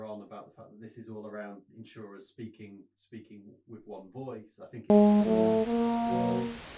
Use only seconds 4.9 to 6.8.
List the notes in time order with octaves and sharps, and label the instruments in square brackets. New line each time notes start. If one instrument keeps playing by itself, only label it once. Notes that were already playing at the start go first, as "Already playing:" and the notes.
Already playing: [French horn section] G#3
A2 F#3 A3
A#3
B2 F#3